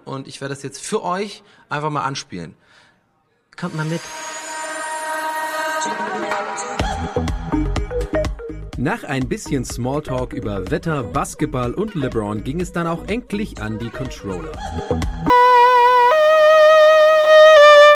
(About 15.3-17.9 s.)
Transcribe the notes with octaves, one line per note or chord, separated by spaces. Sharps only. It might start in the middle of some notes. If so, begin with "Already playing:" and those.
Already playing: B4
D#5
D#5
D5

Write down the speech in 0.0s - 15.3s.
Und ich werde es jetzt für euch einfach mal anspielen. Kommt mal mit. Nach ein bisschen Smalltalk über Wetter, Basketball und LeBron ging es dann auch endlich an die Controller.